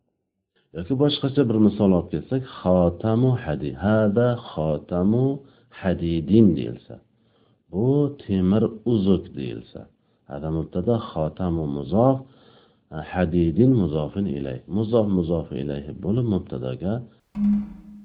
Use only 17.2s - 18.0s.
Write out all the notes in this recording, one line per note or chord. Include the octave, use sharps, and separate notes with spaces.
G#3
D4
D#4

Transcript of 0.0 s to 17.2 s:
Yoki boshqacha bir misol olib kelsak xotamu hadi hada xotamu hadidin deyilsa bu temir uzuk deyilsa hada mubtada xotamu muzof hadidin muzofin ilay muzof muzof ilayhi bo'lib mubtadoga